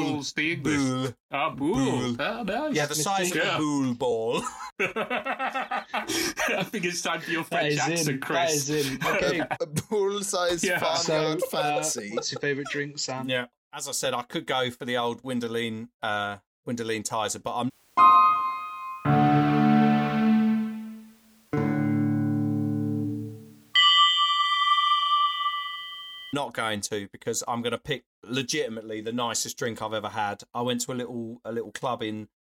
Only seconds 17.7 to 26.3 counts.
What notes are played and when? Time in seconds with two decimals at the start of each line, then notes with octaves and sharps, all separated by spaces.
17.97 C6 D#6
19.05 D2 A3
21.53 A2 D3
23.75 D6 B6 F#7 G7